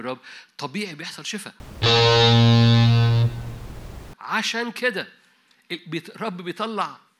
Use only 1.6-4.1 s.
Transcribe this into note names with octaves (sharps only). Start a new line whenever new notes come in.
A#2 A#4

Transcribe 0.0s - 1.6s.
الرب طبيعي بيحصل شفاء.